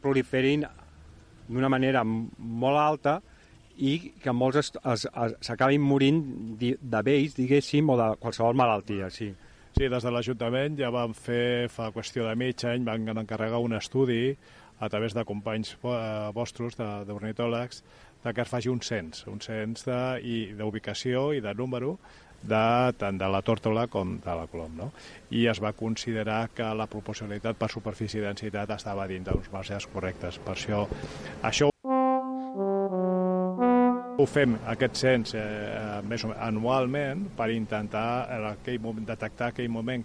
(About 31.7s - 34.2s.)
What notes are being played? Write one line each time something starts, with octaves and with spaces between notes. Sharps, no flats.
C4
G3
F#3
B3